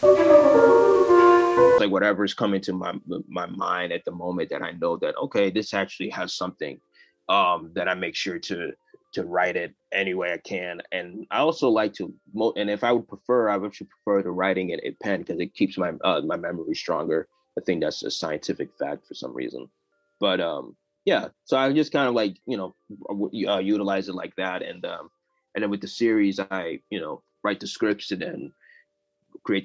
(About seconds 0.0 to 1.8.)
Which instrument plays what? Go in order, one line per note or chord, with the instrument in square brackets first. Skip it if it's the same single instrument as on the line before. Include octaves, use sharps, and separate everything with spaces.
[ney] F#4 [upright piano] D5
[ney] E4
[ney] D#4 [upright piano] D5
[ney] C#4
[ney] C#4 [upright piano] A#4
[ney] F#4
G4
F#4
F4
[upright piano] B4